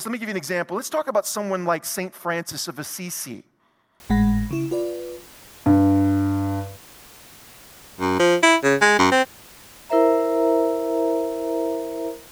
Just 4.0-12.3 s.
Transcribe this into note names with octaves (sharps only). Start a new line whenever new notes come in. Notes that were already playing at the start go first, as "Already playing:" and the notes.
G#1 A2 G#3 F#5 B5 A#6
C#3 E4
F4 B4 D5
G2
F#2
F3
E4
C#3
G#3
F#2
C4
E4 A#4 C5 E5 A#5